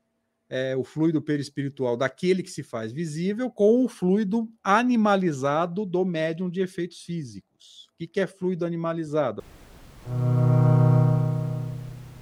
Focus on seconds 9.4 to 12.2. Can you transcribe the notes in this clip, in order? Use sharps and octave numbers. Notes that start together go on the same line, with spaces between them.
B2 D#3